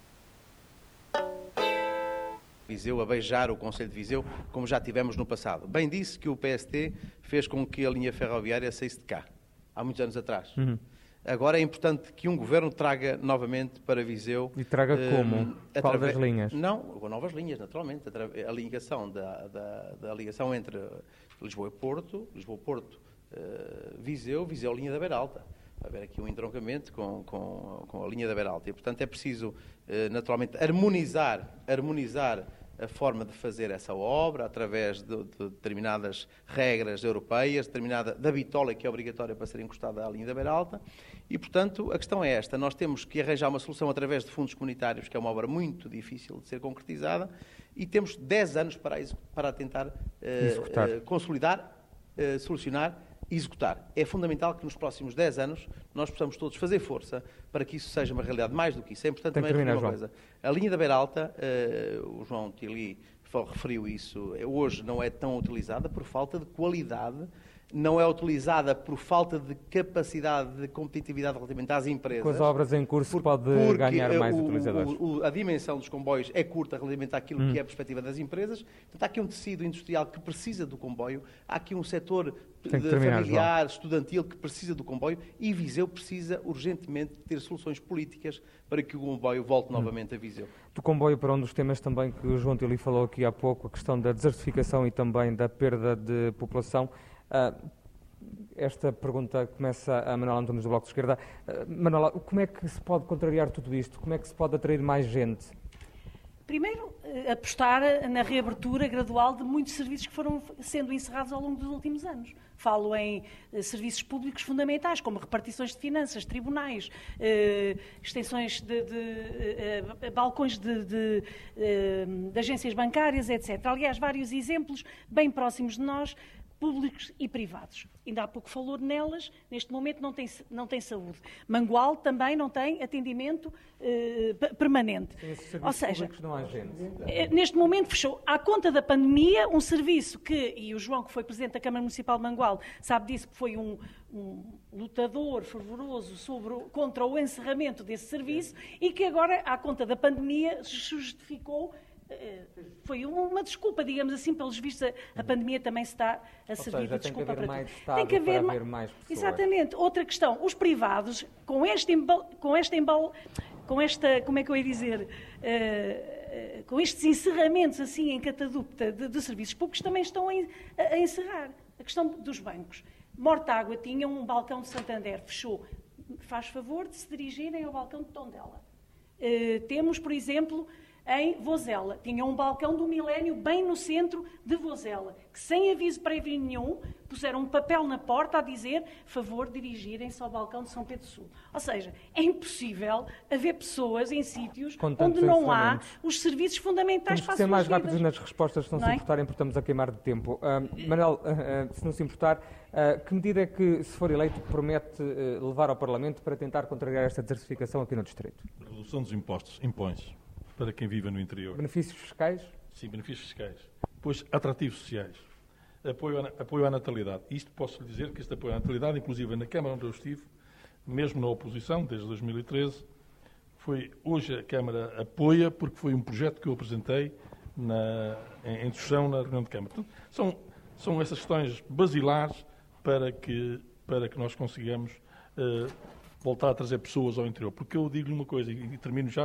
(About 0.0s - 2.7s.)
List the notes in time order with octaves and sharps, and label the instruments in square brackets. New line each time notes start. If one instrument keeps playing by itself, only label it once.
[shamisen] F#3 D4
[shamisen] G#3 B4 [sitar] E4 A4 [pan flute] C5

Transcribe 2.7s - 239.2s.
Viseu, a beijar o Conselho de Viseu, como já tivemos no passado. Bem disse que o PST fez com que a linha ferroviária saísse de cá, há muitos anos atrás. Uhum. Agora é importante que um governo traga novamente para Viseu. E traga como? Uh, Qual das linhas? Não, com novas linhas, naturalmente. A ligação, da, da, da ligação entre Lisboa e Porto, Lisboa-Porto, uh, Viseu, Viseu-Linha da Beira Alta. Vai haver aqui um entroncamento com, com, com a linha da Beira Alta. E, portanto, é preciso, uh, naturalmente, harmonizar, harmonizar a forma de fazer essa obra através de, de determinadas regras europeias, determinada da bitola que é obrigatória para ser encostada à linha da beira alta. E, portanto, a questão é esta: nós temos que arranjar uma solução através de fundos comunitários, que é uma obra muito difícil de ser concretizada, e temos 10 anos para, para tentar uh, uh, consolidar, uh, solucionar executar. É fundamental que nos próximos 10 anos nós possamos todos fazer força para que isso seja uma realidade mais do que isso. É importante também referir uma coisa. A linha da Beira Alta, uh, o João Tili referiu isso, eh, hoje não é tão utilizada por falta de qualidade não é utilizada por falta de capacidade de competitividade relativamente às empresas. Com as obras em curso pode ganhar mais o, utilizadores. O, a dimensão dos comboios é curta relativamente àquilo hum. que é a perspectiva das empresas. Portanto, há aqui um tecido industrial que precisa do comboio, há aqui um setor terminar, familiar, João. estudantil que precisa do comboio e Viseu precisa urgentemente ter soluções políticas para que o comboio volte hum. novamente a Viseu. Do comboio para um dos temas também que o João Tili falou aqui há pouco, a questão da desertificação e também da perda de população. Uh, esta pergunta começa a Manuela Antunes do Bloco de Esquerda. Uh, Manuela, como é que se pode contrariar tudo isto? Como é que se pode atrair mais gente? Primeiro, eh, apostar na reabertura gradual de muitos serviços que foram sendo encerrados ao longo dos últimos anos. Falo em eh, serviços públicos fundamentais, como repartições de finanças, tribunais, extensões de, de balcões de, de, de agências bancárias, etc. Aliás, vários exemplos bem próximos de nós públicos e privados. Ainda há pouco falou nelas, neste momento não tem, não tem saúde. Mangual também não tem atendimento eh, permanente. Ou seja, não há gente. Eh, neste momento fechou, à conta da pandemia, um serviço que, e o João, que foi Presidente da Câmara Municipal de Mangual, sabe disso, que foi um, um lutador fervoroso sobre, contra o encerramento desse serviço e que agora, à conta da pandemia, justificou foi uma desculpa, digamos assim, pelos vistos a, a pandemia também se está a servir seja, de desculpa para tudo. Tem que haver, mais, mais pessoas. Exatamente. Outra questão, os privados, com este embal, com este embal, com esta, como é que eu ia dizer, uh, uh, com estes encerramentos assim em catadupta de, de serviços públicos, também estão a, a, encerrar. A questão dos bancos. Mortágua tinha um balcão de Santander, fechou. Faz favor de se dirigirem ao balcão de Tondela. Uh, temos, por exemplo, em Vozela. Tinha um balcão do milénio bem no centro de Vozela, que sem aviso prévio nenhum puseram um papel na porta a dizer favor dirigirem-se ao balcão de São Pedro Sul. Ou seja, é impossível haver pessoas em sítios onde não há os serviços fundamentais para a ser mais rápidos nas respostas, se não, não se é? importarem, porque estamos a queimar de tempo. Uh, Manel, uh, uh, se não se importar, que medida é que, se for eleito, promete levar ao Parlamento para tentar contrariar esta desertificação aqui no Distrito? A redução dos impostos impõe-se para quem vive no interior. Benefícios fiscais? Sim, benefícios fiscais. Pois atrativos sociais. Apoio à, apoio à natalidade. Isto posso lhe dizer que este apoio à natalidade, inclusive na Câmara onde eu estive, mesmo na oposição, desde 2013, foi, hoje a Câmara apoia porque foi um projeto que eu apresentei na, em, discussão na reunião de Câmara. Portanto, são, são essas questões basilares para que, para que nós consigamos uh, voltar a trazer pessoas ao interior. Porque eu digo-lhe uma coisa, e termino já,